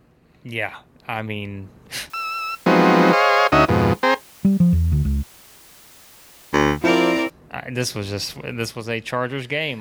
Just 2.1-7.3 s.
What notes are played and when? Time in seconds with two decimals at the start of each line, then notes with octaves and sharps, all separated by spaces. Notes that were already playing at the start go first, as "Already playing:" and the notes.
2.14 E6
2.66 F3 F#3 G#3 B3 C4 D#4
3.13 G#4 C5 C#5 D#5 F5
3.52 D2 C#4 D#4 F#4 D#5 E5
3.68 F2 G#2 B2
4.03 C4 G#4 C5 G5 A#5
4.45 G3
4.60 F3
4.73 E2
4.92 D2
5.05 C#2
6.53 D2
6.84 F3 C4 E4 A#4 D5